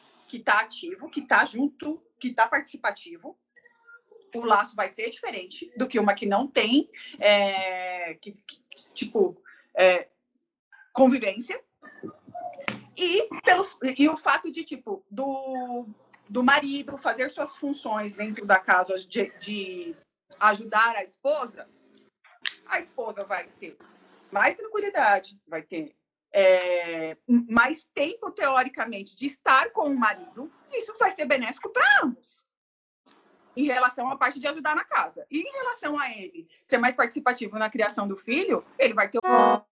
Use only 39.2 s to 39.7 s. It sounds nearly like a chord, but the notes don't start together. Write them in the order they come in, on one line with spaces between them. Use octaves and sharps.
F#4 B3 A#3 G#3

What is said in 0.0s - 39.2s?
que está ativo, que está junto, que está participativo. O laço vai ser diferente do que uma que não tem, é, que, que, tipo, é, convivência. E, pelo, e o fato de, tipo, do, do marido fazer suas funções dentro da casa de, de ajudar a esposa, a esposa vai ter mais tranquilidade, vai ter é, mais tempo, teoricamente, de estar com o marido, isso vai ser benéfico para ambos. Em relação à parte de ajudar na casa. E em relação a ele ser mais participativo na criação do filho, ele vai ter